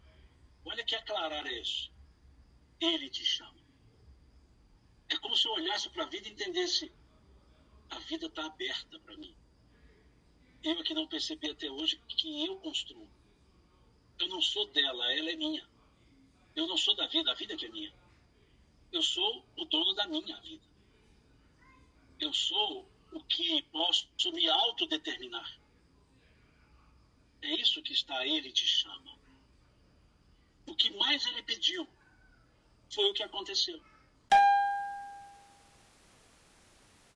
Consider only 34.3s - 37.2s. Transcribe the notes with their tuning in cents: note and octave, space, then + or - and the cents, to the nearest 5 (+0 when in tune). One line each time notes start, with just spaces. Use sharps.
G5 +40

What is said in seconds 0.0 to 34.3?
Olha que aclarar é isso. Ele te chama. É como se eu olhasse para a vida e entendesse: a vida está aberta para mim. Eu que não percebi até hoje que eu construo. Eu não sou dela, ela é minha. Eu não sou da vida, a vida que é minha. Eu sou o dono da minha vida. Eu sou o que posso me autodeterminar. É isso que está ele te chama. O que mais ele pediu foi o que aconteceu.